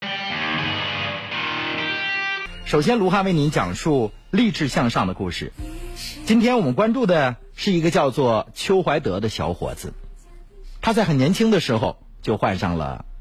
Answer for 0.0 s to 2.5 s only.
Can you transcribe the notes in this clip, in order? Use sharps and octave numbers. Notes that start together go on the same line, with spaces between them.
G3 G5
D#2
G2 G#4
A#2 D#3
G4